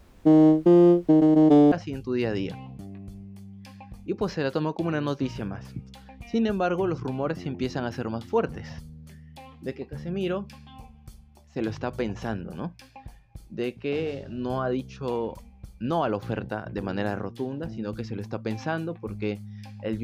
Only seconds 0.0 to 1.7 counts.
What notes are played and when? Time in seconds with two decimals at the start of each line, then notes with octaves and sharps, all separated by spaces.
0.26 D#3
0.66 F3
1.08 D#3
1.21 D#3
1.35 D#3
1.50 D3